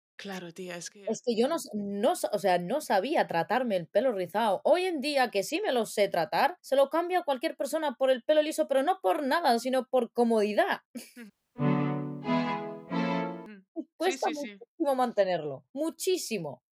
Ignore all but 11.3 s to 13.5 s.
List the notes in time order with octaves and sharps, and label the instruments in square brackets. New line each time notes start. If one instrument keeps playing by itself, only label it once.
[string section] D3 F#3 B3
E3 G#3 B3 E4 G#4
F3 A#3 C#4 E4 A4